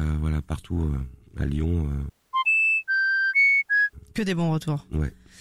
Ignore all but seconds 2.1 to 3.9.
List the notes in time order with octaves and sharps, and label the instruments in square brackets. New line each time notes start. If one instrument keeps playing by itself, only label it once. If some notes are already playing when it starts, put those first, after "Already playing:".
[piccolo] C6
E7
G6
C#7
G#6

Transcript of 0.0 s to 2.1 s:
voilà partout euh, à Lyon